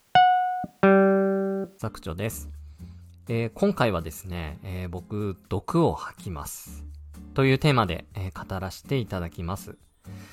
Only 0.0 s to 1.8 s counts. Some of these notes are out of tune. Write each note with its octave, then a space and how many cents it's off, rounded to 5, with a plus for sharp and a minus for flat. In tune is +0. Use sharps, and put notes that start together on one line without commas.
F#5 -20
G3 -15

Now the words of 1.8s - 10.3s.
作長です。えー、今回はですね、えー、僕、毒を吐きます。というテーマで、えー、語らせていただきます。